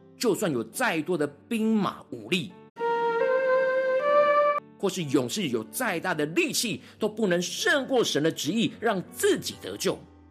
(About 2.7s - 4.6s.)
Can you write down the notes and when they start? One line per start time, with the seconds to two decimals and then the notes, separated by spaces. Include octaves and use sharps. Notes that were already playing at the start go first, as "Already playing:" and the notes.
2.79 A#4
3.21 C5
4.03 D5